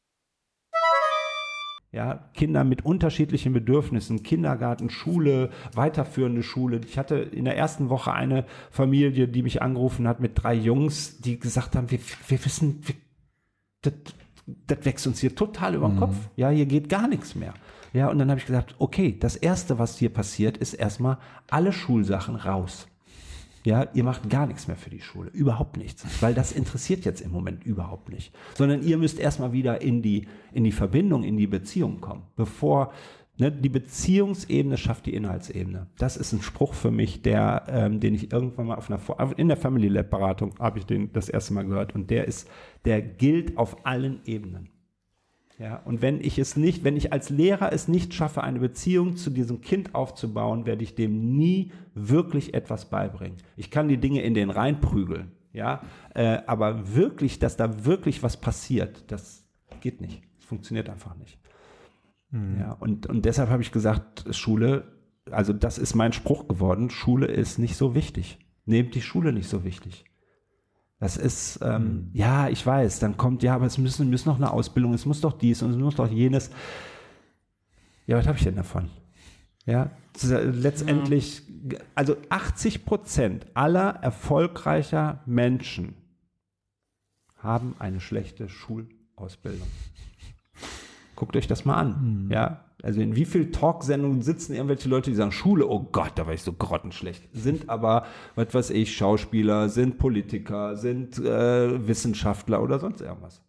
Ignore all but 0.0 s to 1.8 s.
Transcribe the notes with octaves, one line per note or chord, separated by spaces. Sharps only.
E5
B5
C#5
D#5
D6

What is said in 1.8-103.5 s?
Ja, Kinder mit unterschiedlichen Bedürfnissen, Kindergarten, Schule, weiterführende Schule. Ich hatte in der ersten Woche eine Familie, die mich angerufen hat mit drei Jungs, die gesagt haben, wir, wir wissen, wir, das, das wächst uns hier total über den mhm. Kopf. Ja, hier geht gar nichts mehr. Ja, und dann habe ich gesagt, okay, das erste, was hier passiert, ist erstmal alle Schulsachen raus. Ja, ihr macht gar nichts mehr für die Schule, überhaupt nichts, weil das interessiert jetzt im Moment überhaupt nicht, sondern ihr müsst erstmal wieder in die in die Verbindung, in die Beziehung kommen, bevor ne, die Beziehungsebene schafft die Inhaltsebene. Das ist ein Spruch für mich, der ähm, den ich irgendwann mal auf einer in der Family Lab Beratung habe ich den das erste Mal gehört und der ist der gilt auf allen Ebenen. Ja, und wenn ich es nicht, wenn ich als Lehrer es nicht schaffe, eine Beziehung zu diesem Kind aufzubauen, werde ich dem nie wirklich etwas beibringen. Ich kann die Dinge in den reinprügeln, ja, äh, aber wirklich, dass da wirklich was passiert, das geht nicht. Das funktioniert einfach nicht. Mhm. Ja, und, und deshalb habe ich gesagt, Schule, also das ist mein Spruch geworden, Schule ist nicht so wichtig. Nehmt die Schule nicht so wichtig. Das ist, ähm, mhm. ja, ich weiß, dann kommt, ja, aber es müssen, müssen noch eine Ausbildung, es muss doch dies und es muss doch jenes. Ja, was habe ich denn davon? Ja, letztendlich, ja. also 80 Prozent aller erfolgreicher Menschen haben eine schlechte Schulausbildung. Guckt euch das mal an. Mhm. Ja, also in wie viel Talksendungen sitzen irgendwelche Leute, die sagen, Schule, oh Gott, da war ich so grottenschlecht. Sind aber, was weiß ich, Schauspieler, sind Politiker, sind äh, Wissenschaftler oder sonst irgendwas.